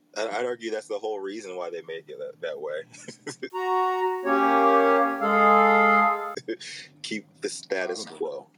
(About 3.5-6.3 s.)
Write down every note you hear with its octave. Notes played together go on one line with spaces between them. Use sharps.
F#4 A#5
A#3 C#4 G4 C#5
G#3 G#4 A4 F5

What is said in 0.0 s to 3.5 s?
I'd argue that's the whole reason why they make it that, that way.